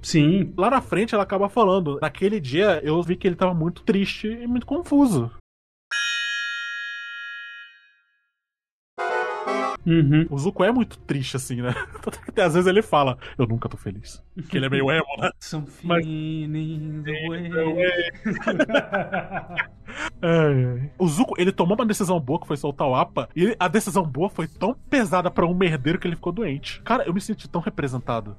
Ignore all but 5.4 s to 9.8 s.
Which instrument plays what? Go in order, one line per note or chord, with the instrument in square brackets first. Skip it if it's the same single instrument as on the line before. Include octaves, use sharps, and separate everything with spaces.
[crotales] F6 G6 G#6 A#6 D#7 F#7
[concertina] F#4 G#4 B4 C5 F5
F#4 A4 B4 D#5
G#4
G#3 C4 G4 E5 G5 C#6
G#4 D6 E6